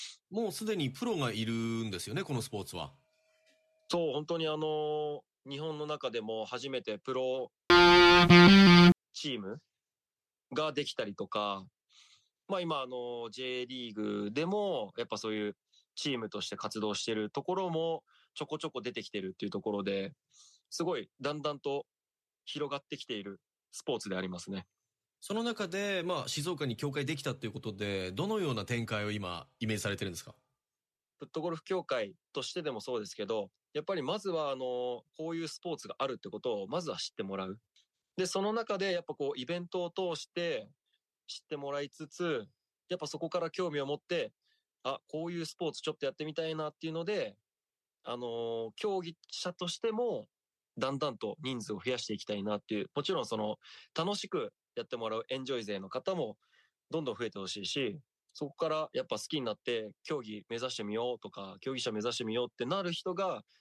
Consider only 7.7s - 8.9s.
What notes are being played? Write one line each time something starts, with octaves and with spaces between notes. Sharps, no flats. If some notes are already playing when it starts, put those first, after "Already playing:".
Already playing: F3
F3
G3
F3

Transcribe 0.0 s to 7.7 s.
もうすでにプロがいるんですよねこのスポーツはそう、本当にあの日本の中でも初めてプロ